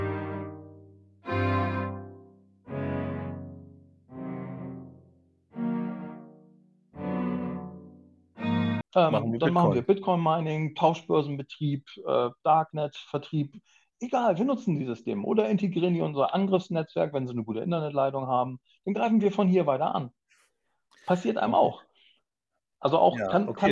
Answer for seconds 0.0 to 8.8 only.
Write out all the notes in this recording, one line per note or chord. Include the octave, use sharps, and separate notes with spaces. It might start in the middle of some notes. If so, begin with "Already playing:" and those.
Already playing: G2 D#3 G3
G2 E3 G3 C4 F4
F#2 C#3 E3 G#3 B3
F2 C3 D#3 F#3
D#3 F#3 A#3
F2 D3 F#3 B3
G#2 F3 A#3 D#4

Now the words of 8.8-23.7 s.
Machen Ähm, wir dann machen wir Bitcoin. Bitcoin-Mining, Tauschbörsenbetrieb, äh, Darknet-Vertrieb. Egal, wir nutzen die Systeme oder integrieren die in unser Angriffsnetzwerk, wenn sie eine gute Internetleitung haben. Dann greifen wir von hier weiter an. Passiert einem auch. Also auch, Ja, kann, okay.